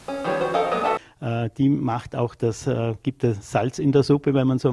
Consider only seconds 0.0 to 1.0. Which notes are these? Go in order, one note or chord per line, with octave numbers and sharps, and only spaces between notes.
C#4
D#3 F3 G3 B3 C#5
F#4 C5
A4 A#4 D#5 F5
F#3 G#3 A#3 B3
F#4 A4 E5 F#5 A5